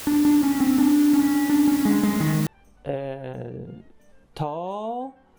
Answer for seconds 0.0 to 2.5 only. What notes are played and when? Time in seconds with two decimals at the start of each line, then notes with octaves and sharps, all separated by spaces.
0.07 D4
0.25 D4
0.43 C#4
0.60 C4
0.78 D4
1.13 C#4
1.50 D4
1.68 C#4
1.85 G#3
2.03 G#3
2.20 D#3